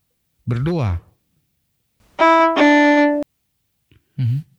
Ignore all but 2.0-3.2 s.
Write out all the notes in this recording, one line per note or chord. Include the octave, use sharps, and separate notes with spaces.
E4
D4